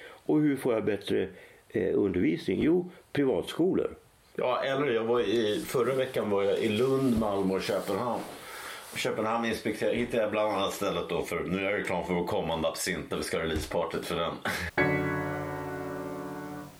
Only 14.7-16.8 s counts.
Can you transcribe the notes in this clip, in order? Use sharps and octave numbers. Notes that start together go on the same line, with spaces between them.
F#1 D3 F#4 G#6 B6 C#7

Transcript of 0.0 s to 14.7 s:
Och hur får jag bättre eh, undervisning? Jo, privatskolor. Ja, eller jag var i, förra veckan var jag i Lund, Malmö och Köpenhamn. Köpenhamn inspekterade, hittade jag bland annat stället då för, nu är jag reklam för vår kommande absint där vi ska ha releasepartyt för den.